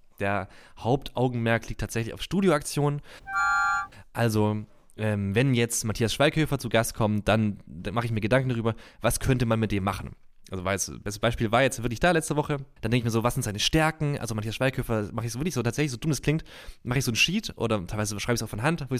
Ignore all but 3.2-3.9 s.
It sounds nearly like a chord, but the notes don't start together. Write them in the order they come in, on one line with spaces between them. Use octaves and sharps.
G5 D6 F6 G#5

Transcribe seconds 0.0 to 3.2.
der Hauptaugenmerk liegt tatsächlich auf Studioaktionen.